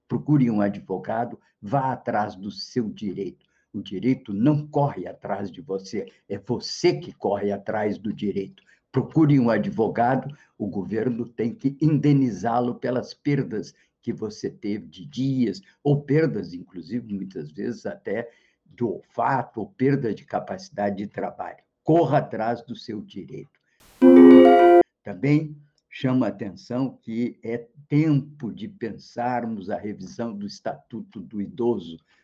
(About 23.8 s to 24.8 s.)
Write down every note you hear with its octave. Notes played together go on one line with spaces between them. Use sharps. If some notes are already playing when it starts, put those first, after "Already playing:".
C4 F4
G#4
C5
F5
F4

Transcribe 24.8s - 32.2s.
Também chama a atenção que é tempo de pensarmos a revisão do Estatuto do Idoso,